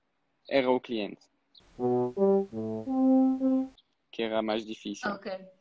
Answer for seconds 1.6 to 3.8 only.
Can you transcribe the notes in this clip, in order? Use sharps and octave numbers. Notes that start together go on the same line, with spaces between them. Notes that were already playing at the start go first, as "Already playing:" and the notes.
B2
G3
A2
C4
C4